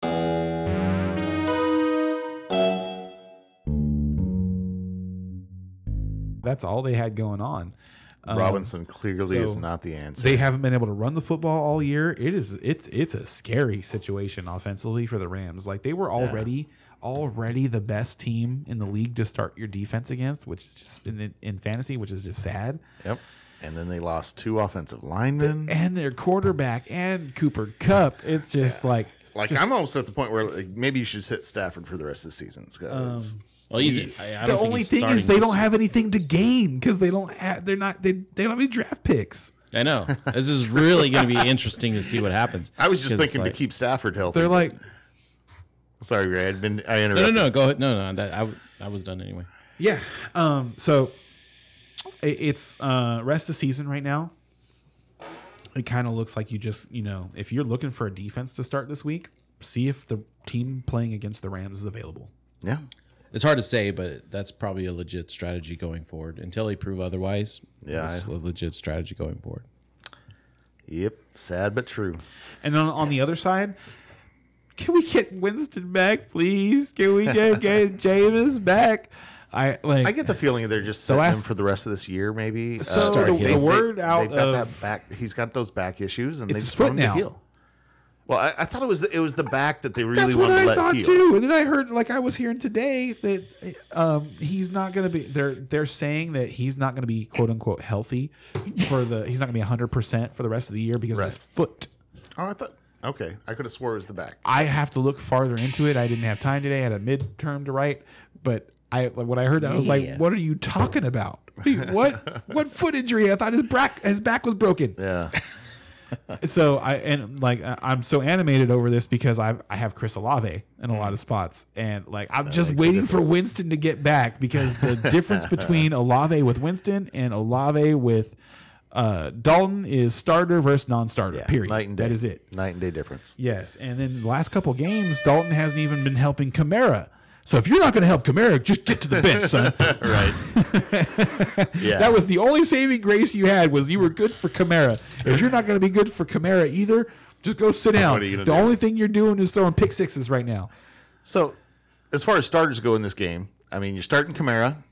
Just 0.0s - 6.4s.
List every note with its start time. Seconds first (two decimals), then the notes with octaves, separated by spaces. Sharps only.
0.03 E2 G#4
0.66 F#2
1.17 D#4
1.48 B4
2.50 F#2 E5
3.67 D2
4.18 F#2
5.87 G#1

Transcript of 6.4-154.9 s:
That's all they had going on. Robinson clearly is not the answer. They haven't been able to run the football all year. It is it's it's a scary situation offensively for the Rams. Like they were already already the best team in the league to start your defense against, which is just in, in fantasy, which is just sad. yep. And then they lost two offensive linemen. And their quarterback and Cooper Kupp, it's just like Like I'm almost at the point where like, maybe you should sit Stafford for the rest of the season. 'cause um, Well, he's, I, I the don't think only he's thing is they don't have anything to gain because they don't have they're not they, they don't have any draft picks. I know. This is really going to be interesting to see what happens. I was just thinking like- to keep Stafford healthy. They're like sorry, Ray. I'd been I No, interrupted. no, no. Go ahead. No, no. That, I, w- I was done anyway. Yeah. Um. So i- it's uh rest of season right now. It kind of looks like you just you know if you're looking for a defense to start this week, see if the team playing against the Rams is available. Yeah. It's hard to say, but that's probably a legit strategy going forward. Until they prove otherwise, Yeah, it's I- a legit strategy going forward. Yep. Sad but true. And on, on the other side, can we get Winston back, please? Can we get, get Jameis back? I like. I get the feeling they're just setting last- him for the rest of this year, maybe. So Start the, healing. the word out they've got of that back. He's got those back issues, and they just want him now. to heal. Well, I, I thought it was the, it was the back that they really That's what wanted to I let thought heal. too. And then I heard, like I was hearing today, that um, he's not going to be. They're they're saying that he's not going to be quote unquote healthy for the. He's not going to be hundred percent for the rest of the year because of his foot. Oh, I thought. Okay, I could have swore it was the back. I have to look farther into it. I didn't have time today. I had a midterm to write, but I like, when I heard that, I was like, "What are you talking about? What what, what foot injury? I thought his back his back was broken." Yeah. so I and like I- I'm so animated over this because I I have Chris Olave in a lot of mm. spots, and like I'm just makes a waiting for difference. Winston to get back because the difference between Olave with Winston and Olave with uh, Dalton is starter versus non-starter. Yeah, period. Night and day. That is it. Night and day difference. Yes, and then the last couple games, Dalton hasn't even been helping Kamara. So if you're not going to help Kamara, just get to the bench, son. Right. yeah. That was the only saving grace you had was you were good for Kamara. If you're not going to be good for Kamara either, just go sit down. What are you The do? only thing you're doing is throwing pick sixes right now. so. As far as starters go in this game, I mean, you're starting Kamara.